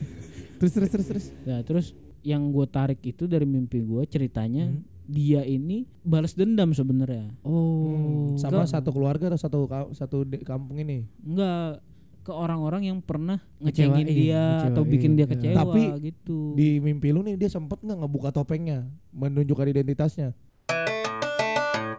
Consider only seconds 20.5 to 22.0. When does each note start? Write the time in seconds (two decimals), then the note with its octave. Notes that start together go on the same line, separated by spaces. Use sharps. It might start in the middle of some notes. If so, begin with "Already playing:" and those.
20.69 E3
20.87 A3
21.04 A2
21.22 D4
21.39 A3
21.56 D4
21.74 A2